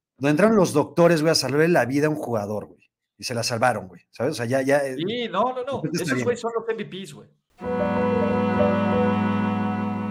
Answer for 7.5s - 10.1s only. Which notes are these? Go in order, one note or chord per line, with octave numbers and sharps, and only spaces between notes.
G#2 F#3 B3 B4
D5
B4
A#4
D5
B4
B4
D5
B4